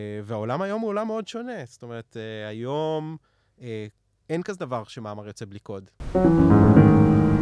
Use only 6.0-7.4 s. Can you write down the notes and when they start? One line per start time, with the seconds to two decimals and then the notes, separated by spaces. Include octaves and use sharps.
6.15 F#3
6.24 E3
6.38 F#2
6.50 G#2
6.63 A2
6.76 D#3